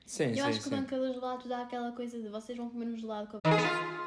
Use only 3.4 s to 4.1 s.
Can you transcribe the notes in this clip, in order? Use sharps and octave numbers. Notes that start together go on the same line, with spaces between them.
D#3
G#4
B3
F4